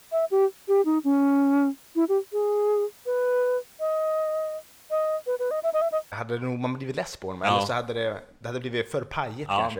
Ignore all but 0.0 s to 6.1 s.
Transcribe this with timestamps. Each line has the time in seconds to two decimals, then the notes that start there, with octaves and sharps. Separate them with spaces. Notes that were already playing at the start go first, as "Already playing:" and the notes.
0.12 E5
0.31 G4
0.68 G4
0.85 D#4
1.04 C#4
1.96 E4
2.09 G4
2.32 G#4
3.06 B4
3.80 D#5
4.90 D#5
5.26 B4
5.39 B4
5.51 D#5
5.63 E5
5.73 D#5
5.81 E5
5.92 D#5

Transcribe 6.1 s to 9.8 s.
hade det nog man blivit less på honom. Ja. Eller så hade det, det hade blivit för pajigt ja, kanske.